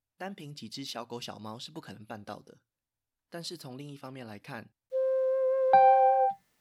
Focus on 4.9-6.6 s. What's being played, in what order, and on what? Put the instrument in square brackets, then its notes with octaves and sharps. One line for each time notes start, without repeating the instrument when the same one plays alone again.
[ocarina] C5
[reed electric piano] G5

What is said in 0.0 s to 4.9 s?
单凭几只小狗小猫是不可能办到的。但是从另一方面来看，